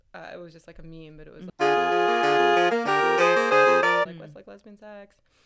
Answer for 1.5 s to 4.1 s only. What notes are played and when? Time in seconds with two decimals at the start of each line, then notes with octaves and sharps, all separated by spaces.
1.59 D3 F4 G#4
1.75 F2
1.91 F3
2.07 A#3
2.23 D3
2.39 F2
2.54 F3
2.71 A#3
2.86 D3 G4 A#4
3.02 F2
3.18 F3 G#4 C5
3.34 A#3
3.50 D3 G#4 C5
3.66 F2
3.82 F3 A#4 D5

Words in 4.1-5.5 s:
like what's like lesbian sex,